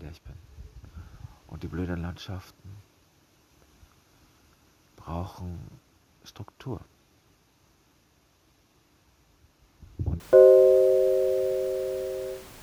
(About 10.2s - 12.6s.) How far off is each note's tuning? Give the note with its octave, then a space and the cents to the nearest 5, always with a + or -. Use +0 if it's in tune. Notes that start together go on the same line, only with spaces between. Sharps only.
F#4 +45 C5 +0 D#5 +0